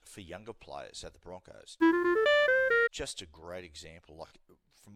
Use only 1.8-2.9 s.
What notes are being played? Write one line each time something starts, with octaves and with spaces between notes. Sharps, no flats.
E4
F4
F4
A4
D5
C5
A#4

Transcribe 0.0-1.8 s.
for younger players at the Broncos